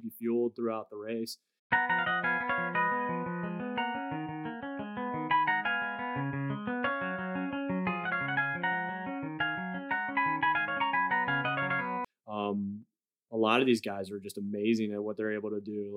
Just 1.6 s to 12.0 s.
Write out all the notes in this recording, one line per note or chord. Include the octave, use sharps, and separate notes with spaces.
B3 F#5 A#5
F3 F#5 A#5
F5
F3 D#5 F#5
B3 F5 G#5
B3
C#5 F5
F3
G#3 B4 D#5
B3
F3
F3
G#3
B3
A#3 F#5 A#5
C#4
D#3
D#3
A#3
C#4
G#3
B3
D#3
D#3 G#5 B5
G#3 F#5 A#5
B3 F5 G#5
G#3
B3
C#3
C#3
G#3
B3
C#4 C#5 F5
F#3
F#3
C#4
C#4
F#3
F3 F4 G#4
G#3 F#5
C#5 F5
C#3
F#5
C#4 F5 G#5
F3
F#5 A#5
G#3
F#3
C#4
D#3
D#3 F5 G#5
F#3
C#4
G#3 F#5 A#5
C#4
G#5 B5
D#3
D#3 G#5 B5
F5 G#5
G#3
C#5 F5
C#4 A#5 C#6
F#3 G#5 B5
B3 F#5 A#5
C#3 F5 G#5
C#3 D#5 F#5
C#5 F5
F#3
C#5 F5
B3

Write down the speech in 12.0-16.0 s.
Um, a lot of these guys are just amazing at what they're able to do.